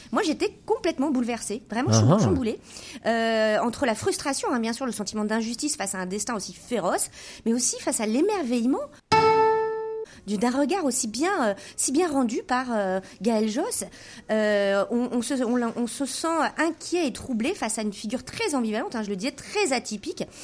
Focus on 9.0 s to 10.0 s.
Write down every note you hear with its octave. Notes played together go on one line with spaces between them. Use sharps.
A4